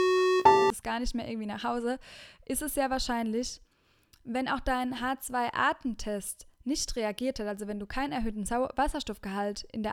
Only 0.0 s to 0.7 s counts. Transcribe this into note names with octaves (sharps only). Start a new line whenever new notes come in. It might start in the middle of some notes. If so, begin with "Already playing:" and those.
Already playing: F#4
G4 A5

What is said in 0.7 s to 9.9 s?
es gar nicht mehr irgendwie nach Hause, ist es sehr wahrscheinlich, wenn auch dein H2-Atemtest nicht reagiert hat, also wenn du keinen erhöhten Wasserstoffgehalt in der